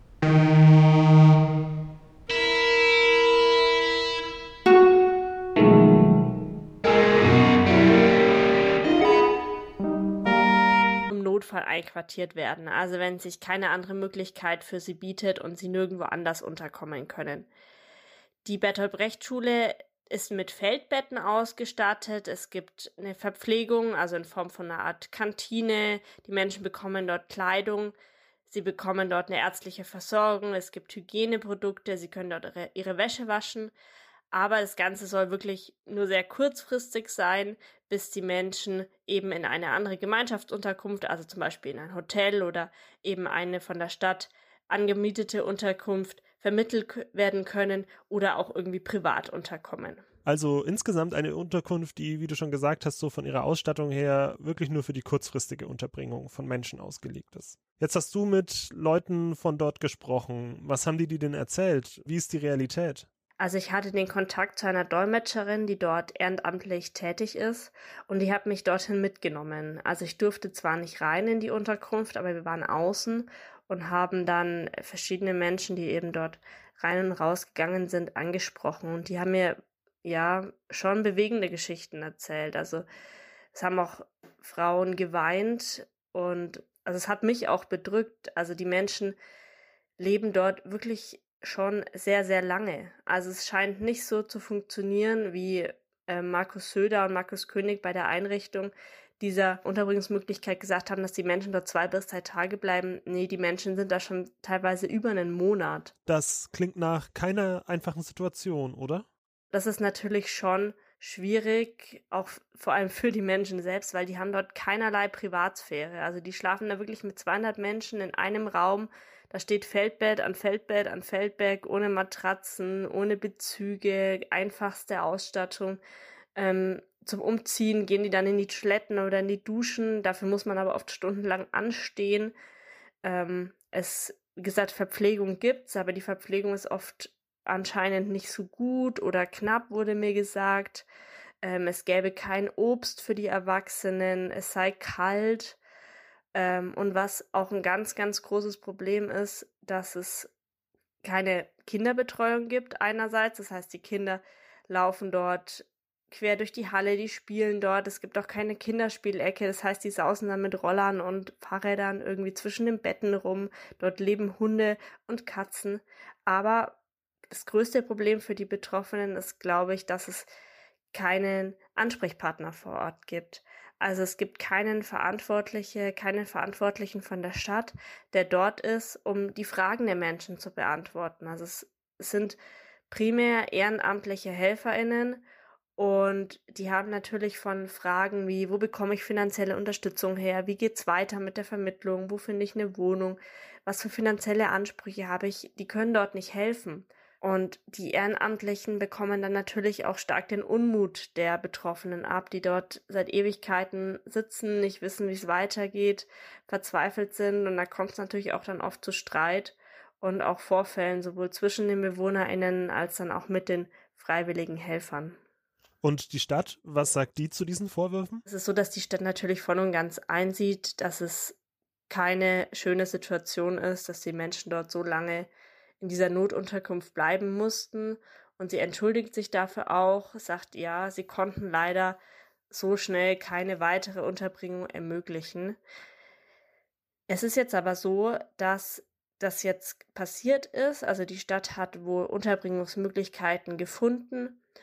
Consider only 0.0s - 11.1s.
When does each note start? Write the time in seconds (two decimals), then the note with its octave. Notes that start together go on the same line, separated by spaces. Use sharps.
0.22 D#3
2.30 E4 A#4
4.66 F#4
5.56 B1 D#3 F3 G#3 A3
6.84 A#2 G#3 A#4 G#5 E6
7.22 F#2 B2 D#4 F#4
7.66 F#3 G3 C#4 E4
7.89 A#3
8.84 D#4 F4 D#5
9.01 G#4 F#5 B5
9.80 G3 D#4
10.25 G3 A#3 A#4 F5